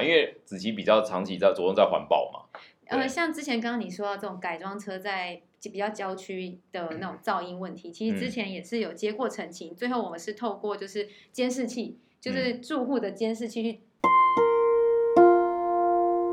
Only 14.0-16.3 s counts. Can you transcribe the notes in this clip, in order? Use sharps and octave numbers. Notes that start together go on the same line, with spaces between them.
C6
A#4
F4